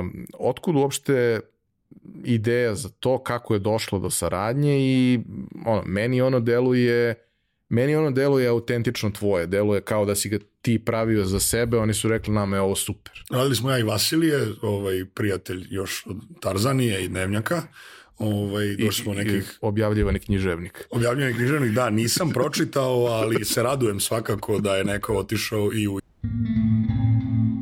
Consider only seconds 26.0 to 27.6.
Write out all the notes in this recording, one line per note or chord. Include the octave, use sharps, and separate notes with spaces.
A2 A#3
A3
A2
B3
A2 C4
A2